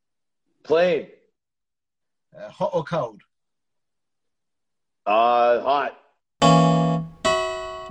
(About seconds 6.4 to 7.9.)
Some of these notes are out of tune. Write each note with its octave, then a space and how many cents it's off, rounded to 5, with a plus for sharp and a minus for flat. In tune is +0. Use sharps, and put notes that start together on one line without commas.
E3 +0 A#3 +0 C#4 +0
F#4 +0 E5 -35 B5 +10